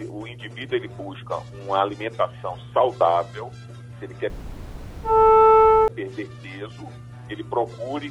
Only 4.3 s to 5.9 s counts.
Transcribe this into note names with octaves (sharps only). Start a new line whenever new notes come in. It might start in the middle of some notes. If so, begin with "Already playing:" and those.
A4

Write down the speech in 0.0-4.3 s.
o indivíduo ele busca uma alimentação saudável, se ele quer